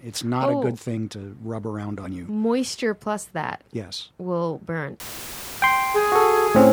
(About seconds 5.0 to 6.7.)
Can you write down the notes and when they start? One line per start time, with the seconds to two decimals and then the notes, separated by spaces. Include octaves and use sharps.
5.62 G5 C6
5.94 G#4
6.12 F#4 A4
6.55 A2 C4 C#4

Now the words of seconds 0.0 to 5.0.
It's not Oh. a good oh. thing to rub around on you. moisture plus that Yes, will burn.